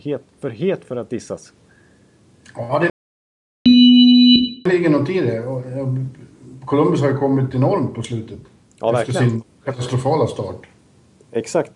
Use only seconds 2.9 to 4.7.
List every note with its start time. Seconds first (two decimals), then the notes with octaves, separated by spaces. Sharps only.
3.66 B3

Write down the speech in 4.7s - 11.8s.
ligger något i det. Columbus har ju kommit enormt på slutet. Ja, efter verkligen. sin katastrofala start. Exakt,